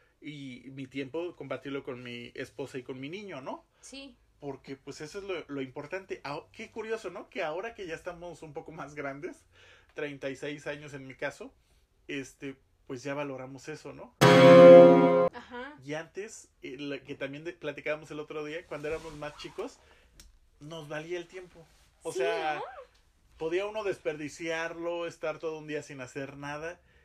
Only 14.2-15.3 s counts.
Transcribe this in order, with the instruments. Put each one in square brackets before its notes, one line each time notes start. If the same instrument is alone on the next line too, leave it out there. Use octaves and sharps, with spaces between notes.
[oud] C#3 F3 C4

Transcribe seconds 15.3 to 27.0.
Ajá. Y antes, que también platicábamos el otro día, cuando éramos más chicos, nos valía el tiempo. O sea, podía uno desperdiciarlo, estar todo un día sin hacer nada.